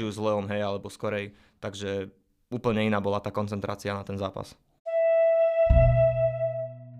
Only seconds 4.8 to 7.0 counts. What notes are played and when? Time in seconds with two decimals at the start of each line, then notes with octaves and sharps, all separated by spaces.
4.86 E5
5.70 B2